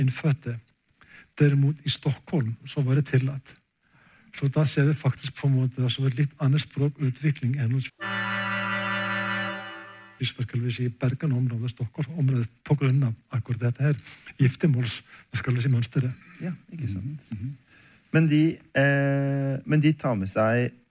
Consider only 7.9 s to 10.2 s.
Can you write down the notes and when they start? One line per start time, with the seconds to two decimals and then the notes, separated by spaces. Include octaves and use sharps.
8.01 A2 G3 G4 D5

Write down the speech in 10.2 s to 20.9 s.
skal vi si, Bergen-området og Stockholm-området av akkurat dette her giftermåls hva skal vi si, mønsteret. Ja, ikke sant? Men, de, eh, men de tar med seg